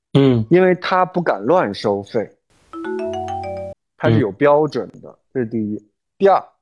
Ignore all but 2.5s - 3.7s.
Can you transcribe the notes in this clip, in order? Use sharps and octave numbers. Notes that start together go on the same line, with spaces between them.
E4
A3 F#4
E5
F#2
F#5
F#2 G5
F#3 D5
D5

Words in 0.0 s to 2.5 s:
嗯，因为他不敢乱收费，